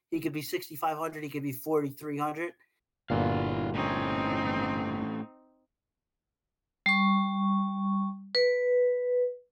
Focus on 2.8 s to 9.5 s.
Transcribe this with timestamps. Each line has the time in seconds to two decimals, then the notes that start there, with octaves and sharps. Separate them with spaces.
3.10 G1 A#2 E4 F#4 E5 F5
3.74 A2 C4 C#4 D#4
6.86 G3 C#6
8.35 B4